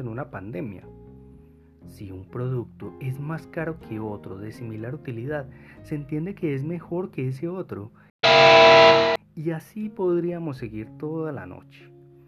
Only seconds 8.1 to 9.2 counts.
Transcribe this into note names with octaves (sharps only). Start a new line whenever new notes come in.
A#3 E4